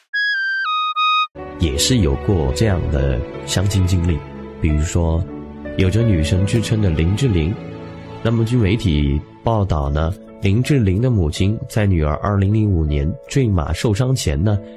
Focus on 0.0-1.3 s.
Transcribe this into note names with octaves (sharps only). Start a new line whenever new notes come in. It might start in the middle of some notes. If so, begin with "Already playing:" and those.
G#6
G6
D#6
D#6